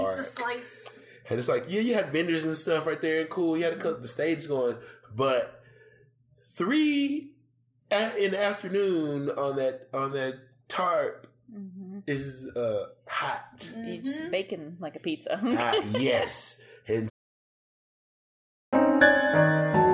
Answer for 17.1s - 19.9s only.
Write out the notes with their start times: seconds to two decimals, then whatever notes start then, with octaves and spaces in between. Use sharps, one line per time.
18.73 C4 C#4 D#4
19.01 C#5 D5 G#5 F#6 G#6 A6
19.33 D#3 D#4 D5 D#5
19.72 E1 F#3 A5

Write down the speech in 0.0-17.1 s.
pizza park. slice. And it's like, yeah, you had vendors and stuff right there, and cool. You had to cut the stage going, but three in the afternoon on that on that tarp Mhm. is uh hot. You're Mm-hmm. just baking like a pizza. hot, yes. And